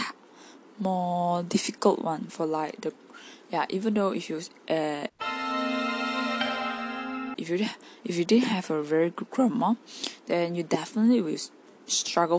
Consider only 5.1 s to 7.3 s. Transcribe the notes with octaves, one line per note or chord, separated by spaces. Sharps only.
A#3 C4 A4 D#5 F5 C6 E6 A#6
G#4 G5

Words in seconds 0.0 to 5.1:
more difficult one for like the yeah even though if you uh